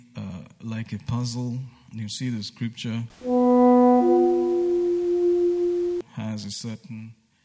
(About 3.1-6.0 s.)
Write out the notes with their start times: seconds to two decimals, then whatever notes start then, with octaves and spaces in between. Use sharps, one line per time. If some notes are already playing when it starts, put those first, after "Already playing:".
3.24 B3
4.02 F4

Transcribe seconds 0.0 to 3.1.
uh, like a puzzle, you see the scripture